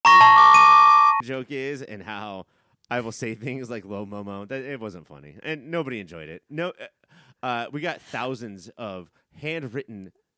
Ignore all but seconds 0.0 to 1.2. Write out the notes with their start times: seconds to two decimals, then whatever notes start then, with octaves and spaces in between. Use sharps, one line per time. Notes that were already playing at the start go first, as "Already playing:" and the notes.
0.05 A#5 C#6 A#6
0.21 A5
0.36 D6
0.54 D#7